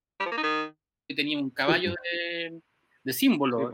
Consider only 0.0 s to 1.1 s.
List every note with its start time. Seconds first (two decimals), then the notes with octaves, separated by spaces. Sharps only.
0.20 G3
0.26 F3
0.32 A#3
0.37 D#4
0.43 D#3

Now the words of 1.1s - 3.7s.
y tenía un caballo de, de símbolo.